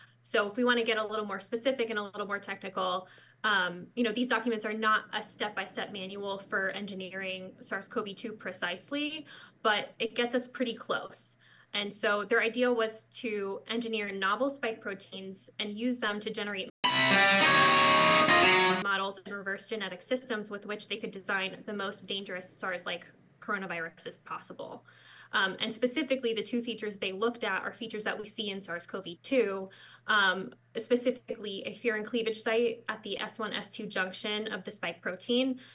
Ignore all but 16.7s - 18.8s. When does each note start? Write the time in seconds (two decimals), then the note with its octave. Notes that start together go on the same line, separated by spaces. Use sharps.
16.85 C3 B5
17.11 G3 G4
17.42 D#4 C#5
18.29 F4 D#5
18.43 F#3